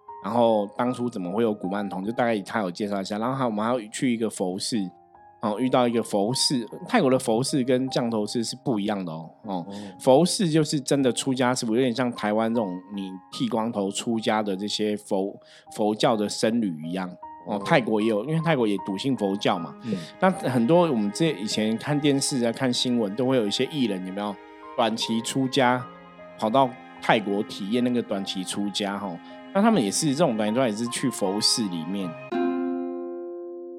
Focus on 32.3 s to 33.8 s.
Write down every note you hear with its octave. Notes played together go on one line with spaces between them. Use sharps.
C4 F4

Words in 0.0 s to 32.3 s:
然后当初怎么会有古曼童，就大概他有介绍一下。然后还有我们还要去一个佛寺，哦，遇到一个佛寺，泰国的佛寺跟降头师是不一样的哦。哦，哦佛寺就是真的出家师傅，有点像台湾这种你剃光头出家的这些佛佛教的僧侣一样。哦，泰国也有，因为泰国也笃信佛教嘛。嗯，那很多我们这以前看电视啊、看新闻，都会有一些艺人有没有短期出家，跑到泰国体验那个短期出家哈。那他们也是这种短期出家，也是去佛寺里面。